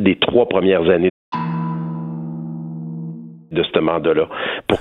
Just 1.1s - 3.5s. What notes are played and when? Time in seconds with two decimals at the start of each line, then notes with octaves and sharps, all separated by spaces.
1.33 E3 A#3 D#4 A5 B5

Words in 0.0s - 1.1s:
des trois premières années